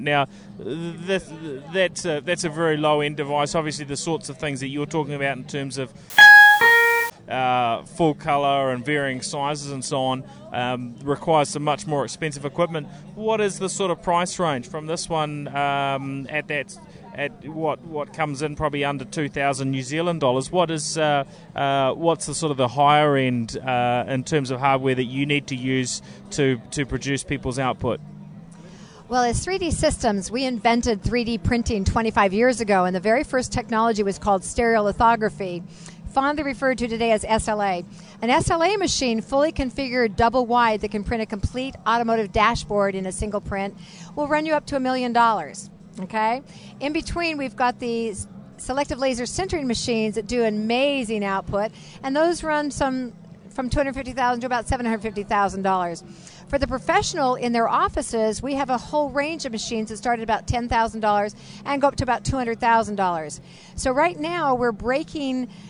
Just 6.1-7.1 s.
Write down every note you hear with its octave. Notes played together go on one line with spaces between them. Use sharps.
G#5
A#4